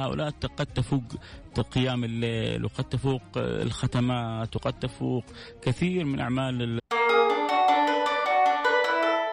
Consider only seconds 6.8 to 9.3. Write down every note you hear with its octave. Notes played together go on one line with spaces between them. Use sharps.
A#3
G#4
D4
F#4
D4
B4
D4
F#4
D4
B4
E4
A4